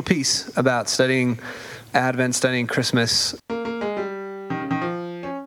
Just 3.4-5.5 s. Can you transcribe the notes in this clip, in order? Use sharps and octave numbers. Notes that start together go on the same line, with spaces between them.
A#3
A#3
G#3
G3
D#3
C#3
D#3
F3
C#4